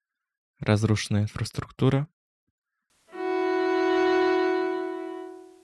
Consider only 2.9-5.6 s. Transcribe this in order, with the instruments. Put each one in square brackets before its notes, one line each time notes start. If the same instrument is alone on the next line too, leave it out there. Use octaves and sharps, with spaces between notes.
[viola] E4 F#4